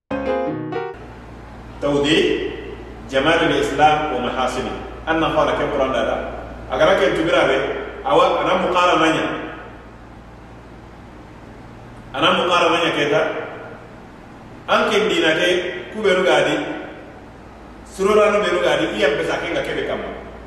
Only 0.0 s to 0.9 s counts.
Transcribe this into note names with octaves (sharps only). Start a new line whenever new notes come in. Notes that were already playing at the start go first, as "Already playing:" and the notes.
C#2 C#4 C5 D#7
A#3 C4 F4 G#4 B4 C5
B2 D#3
F#4 G4 A#4